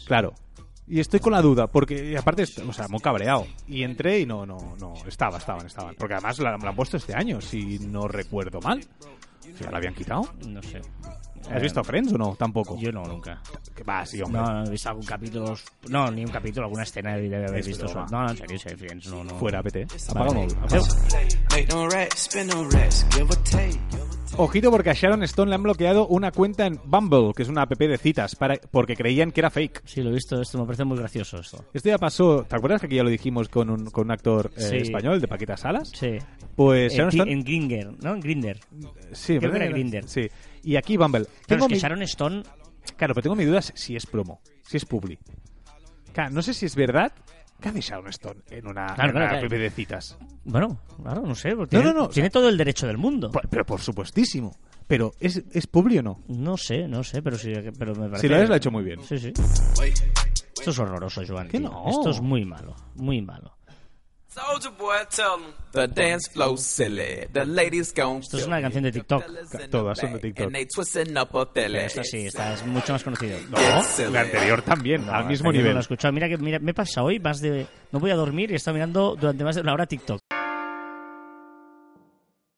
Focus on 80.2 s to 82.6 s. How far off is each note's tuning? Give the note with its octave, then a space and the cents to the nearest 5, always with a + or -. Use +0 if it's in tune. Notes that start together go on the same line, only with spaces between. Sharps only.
D4 +20 F4 +0 C#5 +0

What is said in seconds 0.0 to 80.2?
Claro. Y estoy con la duda, porque aparte, o sea, muy cabreado. Y entré y no, no, no, estaba, estaban, estaban. Porque además la, la han puesto este año, si no recuerdo mal. ¿Ya la habían quitado? No sé. ¿Has visto Friends o no? Tampoco. Yo no, nunca. Que va, sí, hombre. No, no, he visto algún capítulo. No, ni un capítulo, alguna escena debe haber Es visto. eso. No, no, en serio, serio, Friends, no, no. Fuera, vete. Apaga el móvil. Ojito porque a Sharon Stone le han bloqueado una cuenta en Bumble, que es una app de citas, para, porque creían que era fake. Sí, lo he visto, esto me parece muy gracioso esto. Esto ya pasó, ¿te acuerdas que aquí ya lo dijimos con un, con un actor eh, Sí. español, de Paquita Salas? Sí. Pues En, Sharon Gri- Stone... en Grinder, ¿no? En Grinder. sí, creo que era. Grindr. Sí. Y aquí Bumble. Claro, es que mi- Sharon Stone. Claro, pero tengo mi duda si es promo, si es publi. Claro, no sé si es verdad. ¿Qué hace Sharon Stone en una, Claro, en una claro, app claro. de citas? Bueno, claro, no sé. porque Tiene, no, no, o tiene sea- todo el derecho del mundo. Por- pero por supuestísimo. Pero, ¿es, es publi o no? No sé, no sé, pero sí, pero me parece. Si lo es, lo ha hecho muy bien. Sí, sí. Esto es horroroso, Joan. ¿Qué tío. no? Esto es muy malo, muy malo. Soldier boy, tell 'em. The dance flow silly. The ladies gon' Esto es una canción de TikTok. Todas son de TikTok. Esta sí, esta es mucho más conocido. No, la anterior también, al mismo que no nivel. lo he escuchado. Mira que mira, me he pasado hoy más de. No voy a dormir y he estado mirando durante más de una hora TikTok.